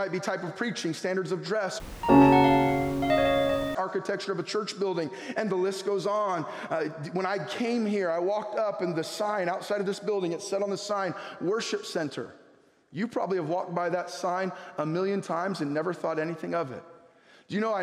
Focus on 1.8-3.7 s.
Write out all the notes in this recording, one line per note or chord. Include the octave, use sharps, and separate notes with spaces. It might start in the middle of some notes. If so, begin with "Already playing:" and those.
A#5
C#3 F#3 A#3 C#4 A5
A5
F#5
F5
F5
D#5
C#5
D#5
D#5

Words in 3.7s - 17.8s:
architecture of a church building, and the list goes on. Uh, when I came here, I walked up and the sign outside of this building, it said on the sign, Worship Center. You probably have walked by that sign a million times and never thought anything of it. Do you know I